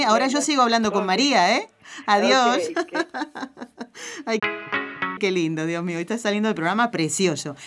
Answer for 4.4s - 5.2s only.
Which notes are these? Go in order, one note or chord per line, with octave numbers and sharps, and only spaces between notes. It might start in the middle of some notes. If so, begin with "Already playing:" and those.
G#3 E4 G#4
G#3 C#4 F#4
F#3 C#4